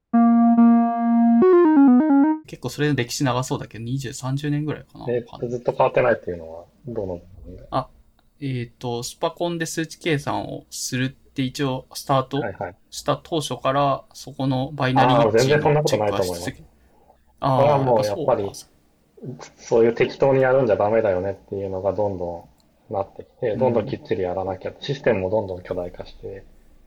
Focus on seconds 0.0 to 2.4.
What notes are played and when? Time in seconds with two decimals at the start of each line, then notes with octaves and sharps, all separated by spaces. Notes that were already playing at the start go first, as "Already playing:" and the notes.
0.13 A#3
0.57 A#3
1.42 F#4
1.53 F4
1.65 D#4
1.77 C#4
1.88 B3
2.00 D#4
2.10 C#4
2.24 D#4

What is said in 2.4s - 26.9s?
結構それの歴史長そうだけど、20、30年ぐらいかな。で、ずっと変わってないっていうのは、どの？あ、えっ、ー、と、スパコンで数値計算をするって一応スタートした当初から、そこのバイナリー全然そんなことないと思います。ああ、もうやっぱり、そういう適当にやるんじゃダメだよねっていうのがどんどんなってきて、どんどんきっちりやらなきゃ、システムもどんどん巨大化して